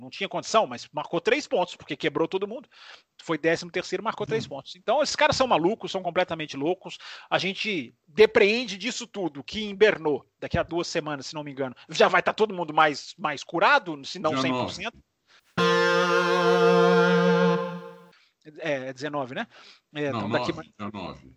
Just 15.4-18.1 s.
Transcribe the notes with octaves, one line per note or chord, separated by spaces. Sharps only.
F3 A#4